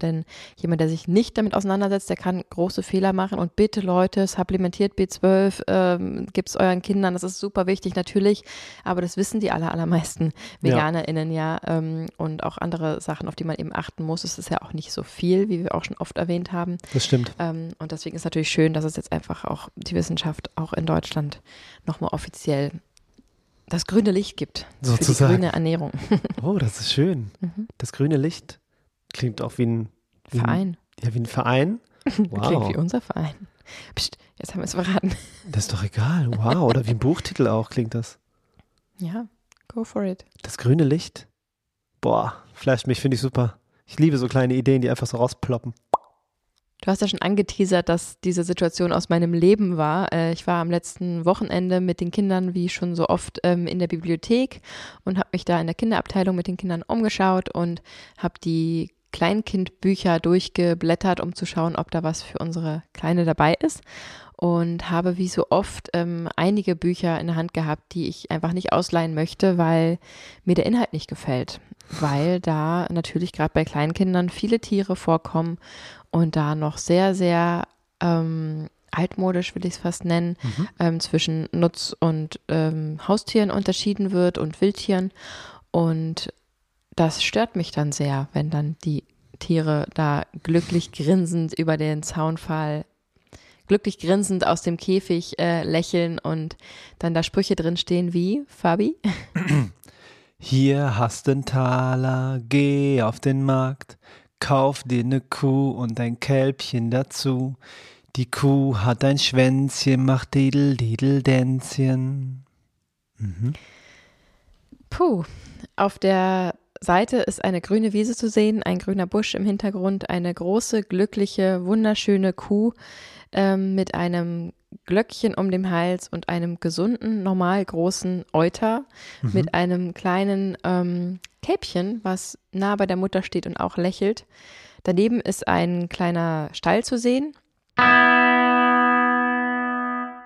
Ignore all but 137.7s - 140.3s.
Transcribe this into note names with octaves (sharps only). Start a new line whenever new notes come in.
B3 E4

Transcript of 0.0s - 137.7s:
Denn jemand, der sich nicht damit auseinandersetzt, der kann große Fehler machen. Und bitte Leute, supplementiert B12, ähm, gibt's euren Kindern, das ist super wichtig natürlich. Aber das wissen die aller, allermeisten Ja. VeganerInnen ja. Ähm, und auch andere Sachen, auf die man eben achten muss. Es ist ja auch nicht so viel, wie wir auch schon oft erwähnt haben. Das stimmt. Ähm, und deswegen ist natürlich schön, dass es jetzt einfach auch die Wissenschaft auch in Deutschland nochmal offiziell das grüne Licht gibt für die Sozusagen. grüne Ernährung. Oh, das ist schön. Mhm. Das grüne Licht klingt auch wie ein, wie ein Verein. Ja, wie ein Verein. Klingt wie Wow. unser Verein. Psst, jetzt haben wir es verraten. Das ist doch egal. Wow. Oder wie ein Buchtitel auch klingt das. Ja, go for it. Das grüne Licht. Boah, flasht mich, finde ich super. Ich liebe so kleine Ideen, die einfach so rausploppen. Du hast ja schon angeteasert, dass diese Situation aus meinem Leben war. Äh, Ich war am letzten Wochenende mit den Kindern, wie schon so oft, ähm, in der Bibliothek und habe mich da in der Kinderabteilung mit den Kindern umgeschaut und habe die Kleinkindbücher durchgeblättert, um zu schauen, ob da was für unsere Kleine dabei ist. Und habe wie so oft ähm, einige Bücher in der Hand gehabt, die ich einfach nicht ausleihen möchte, weil mir der Inhalt nicht gefällt. Weil da natürlich gerade bei Kleinkindern viele Tiere vorkommen und da noch sehr, sehr ähm, altmodisch, will ich es fast nennen, ähm, zwischen Nutz- und ähm, Haustieren unterschieden wird und Wildtieren. Und das stört mich dann sehr, wenn dann die Tiere da glücklich grinsend über den Zaunpfahl, glücklich grinsend aus dem Käfig äh, lächeln und dann da Sprüche drin stehen wie, Fabi? Hier hast den Taler, geh auf den Markt, kauf dir ne Kuh und ein Kälbchen dazu. Die Kuh hat ein Schwänzchen, macht Didel, Didel, Dänzchen. Puh, auf der Seite ist eine grüne Wiese zu sehen, ein grüner Busch im Hintergrund, eine große, glückliche, wunderschöne Kuh ähm, mit einem Glöckchen um den Hals und einem gesunden, normal großen Euter mit einem kleinen ähm, Kälbchen, was nah bei der Mutter steht und auch lächelt. Daneben ist ein kleiner Stall zu sehen